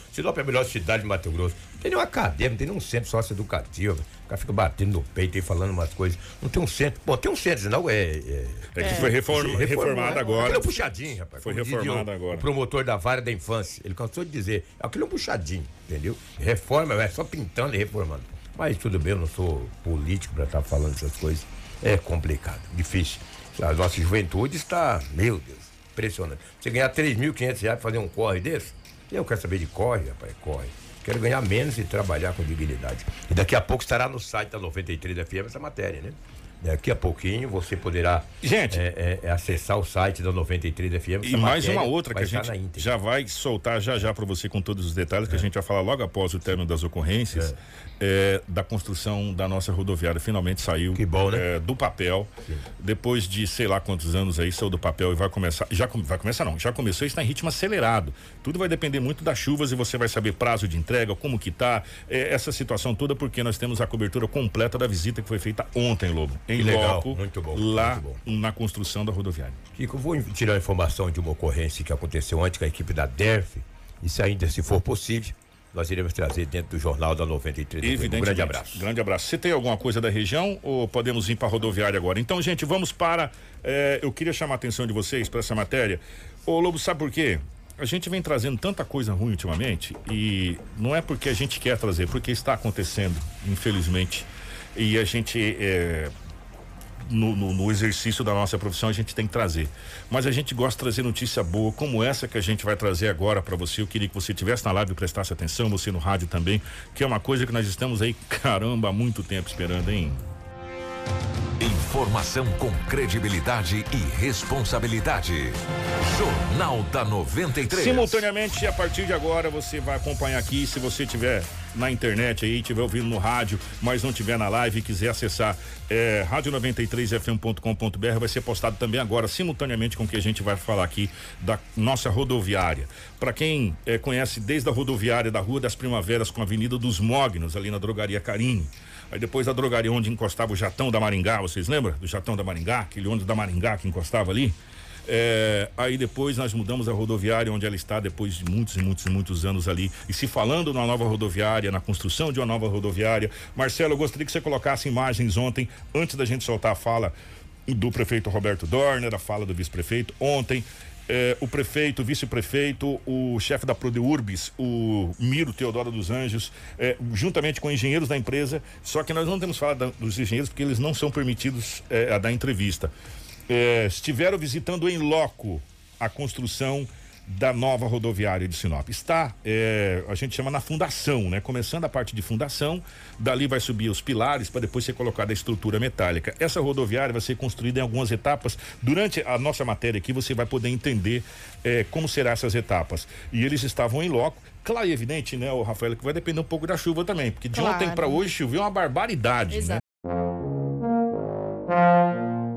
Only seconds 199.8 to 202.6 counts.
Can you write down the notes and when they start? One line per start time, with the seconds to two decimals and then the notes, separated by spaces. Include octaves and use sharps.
200.04 F2
200.39 C#2
200.80 A#3
201.11 G#1
201.67 F3
202.12 A#2